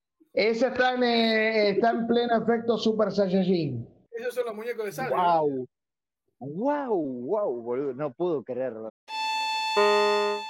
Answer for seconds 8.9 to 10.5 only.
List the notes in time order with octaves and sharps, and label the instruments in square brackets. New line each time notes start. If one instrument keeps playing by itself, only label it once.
[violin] A5
[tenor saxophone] G#3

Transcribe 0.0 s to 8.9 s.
Ese está en, eh, está en pleno efecto Super Saiyajin. Esos son los muñecos de Salvio. Wow. Wow, wow, boludo, no puedo creerlo.